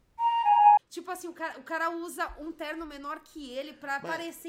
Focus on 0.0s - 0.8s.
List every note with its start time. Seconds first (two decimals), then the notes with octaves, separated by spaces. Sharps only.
0.19 A#5
0.45 G#5
0.52 A#5
0.60 G#5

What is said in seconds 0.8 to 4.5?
Tipo assim, o cara, o cara usa um terno menor que ele pra Mas- parecer